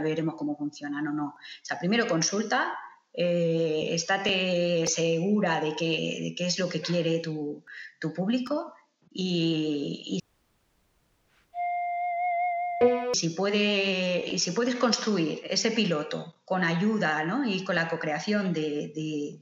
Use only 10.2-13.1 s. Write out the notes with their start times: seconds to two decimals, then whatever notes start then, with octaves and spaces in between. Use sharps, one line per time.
11.54 F5
12.81 B3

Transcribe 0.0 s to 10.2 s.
veremos cómo funciona. No, no. O sea, primero consulta, eh, estate segura de qué de es lo que quiere tu público y,